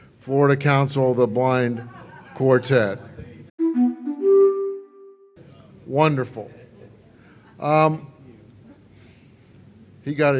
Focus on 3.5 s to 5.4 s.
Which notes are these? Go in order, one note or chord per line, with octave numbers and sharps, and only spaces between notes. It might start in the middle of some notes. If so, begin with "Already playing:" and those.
E4
B3
D4
G4